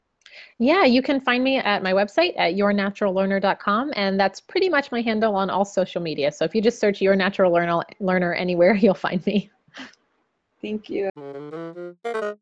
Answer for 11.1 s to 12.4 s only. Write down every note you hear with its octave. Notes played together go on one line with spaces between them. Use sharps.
D3
C#3
C#3
D3
D#3
E3
F3
A#3
A3
G#3